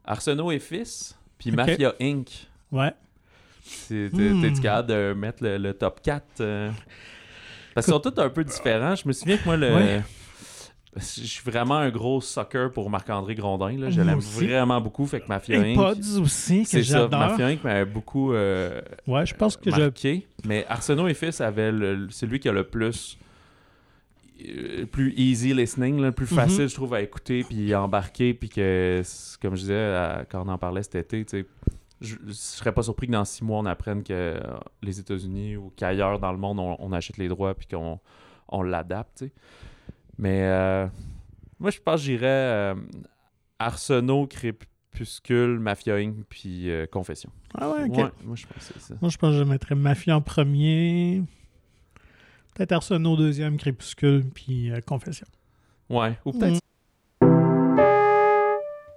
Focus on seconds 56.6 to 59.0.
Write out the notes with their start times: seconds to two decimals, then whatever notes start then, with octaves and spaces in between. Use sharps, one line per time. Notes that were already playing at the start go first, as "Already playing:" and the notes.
57.22 C3 E3
57.78 G#4 D5